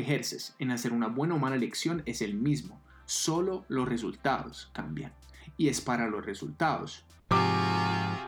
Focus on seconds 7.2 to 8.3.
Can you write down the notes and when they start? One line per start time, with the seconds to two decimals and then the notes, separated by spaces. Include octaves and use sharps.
7.31 G#2 C3 F3 F4 F#4 G#4 D6